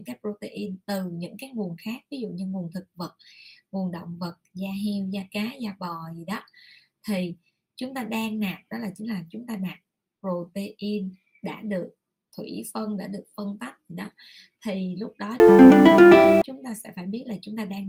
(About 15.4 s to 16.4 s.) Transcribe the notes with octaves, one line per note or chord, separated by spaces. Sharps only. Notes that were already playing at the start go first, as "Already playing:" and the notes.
Already playing: F4 A4
G3
C4
G3 D4
E4
G3
F4
G2 E4 G4